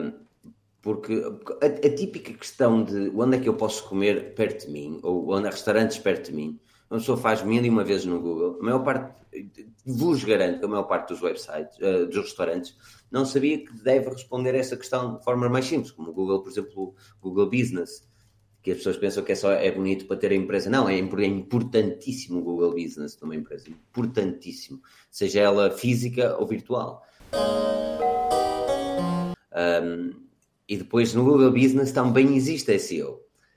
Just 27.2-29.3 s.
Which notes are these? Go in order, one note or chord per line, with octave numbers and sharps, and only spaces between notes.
G#3 A#3 D#4 C#5
A#4 F#5
D#4 G4 B4
C#4
F3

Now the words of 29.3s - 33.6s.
Um, e depois no Google Business também existe SEO.